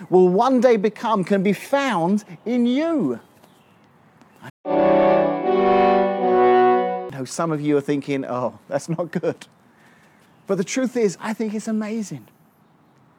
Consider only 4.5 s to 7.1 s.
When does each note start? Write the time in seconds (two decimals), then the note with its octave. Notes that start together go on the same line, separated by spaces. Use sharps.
4.65 E3 G3 D4 F#4 C#5
5.41 G3 B3 F#4
6.17 F#3 B3 F#4 B4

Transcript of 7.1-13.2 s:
know some of you are thinking, oh, that's not good. But the truth is, I think it's amazing.